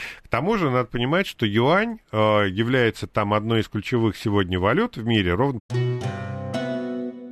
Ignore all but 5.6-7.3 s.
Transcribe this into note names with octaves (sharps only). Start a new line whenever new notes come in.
B2 F#4
G2 C3
B3 F#4 E5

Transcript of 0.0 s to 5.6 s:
К тому же, надо понимать, что юань а, является там одной из ключевых сегодня валют в мире, ровно